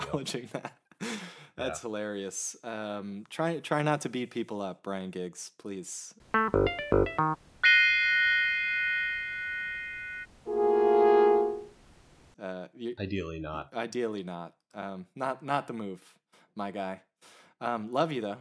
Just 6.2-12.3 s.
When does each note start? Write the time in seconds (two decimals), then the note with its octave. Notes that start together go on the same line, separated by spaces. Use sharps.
6.34 A3
6.54 G1
6.67 F5
6.79 D5
6.92 G1
7.06 E5
7.19 D#3
7.64 F#6 A#6 C7 D#7 G7
10.47 A3 A#3 F4 F#4 G#4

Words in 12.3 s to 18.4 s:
Uh, you, Ideally not. ideally not. Um, not not the move, my guy. Um, love you though.